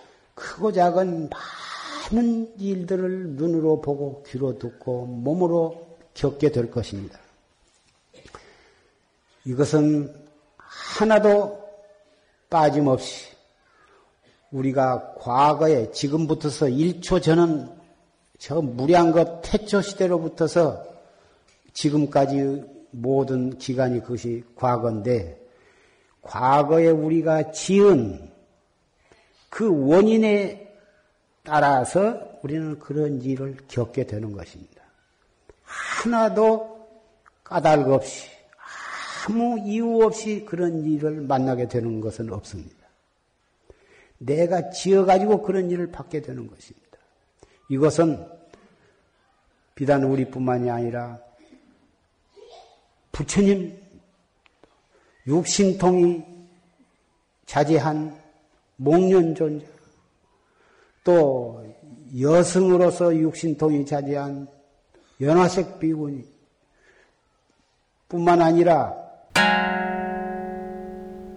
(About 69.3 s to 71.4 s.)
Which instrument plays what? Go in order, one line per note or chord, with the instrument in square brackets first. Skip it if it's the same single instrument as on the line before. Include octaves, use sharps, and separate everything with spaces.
[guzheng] F#3 G#3 F5 G#5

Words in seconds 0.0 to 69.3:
크고 작은 많은 일들을 눈으로 보고 귀로 듣고 몸으로 겪게 될 것입니다. 이것은 하나도 빠짐없이 우리가 과거에 지금부터서 1초 전은 저 무량겁 태초 시대로부터서 지금까지 모든 기간이 그것이 과거인데 과거에 우리가 지은 그 원인에 따라서 우리는 그런 일을 겪게 되는 것입니다. 하나도 까닭 없이 아무 이유 없이 그런 일을 만나게 되는 것은 없습니다. 내가 지어가지고 그런 일을 받게 되는 것입니다. 이것은 비단 우리뿐만이 아니라 부처님 육신통이 자제한 목련 존재, 또 여승으로서 육신통이 자제한 연화색 비군이 뿐만 아니라